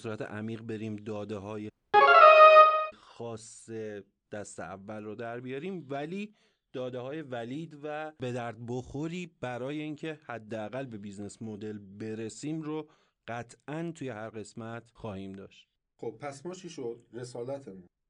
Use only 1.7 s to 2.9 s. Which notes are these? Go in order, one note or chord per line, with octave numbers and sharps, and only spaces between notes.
G#4
C#5
F5
E5
D#5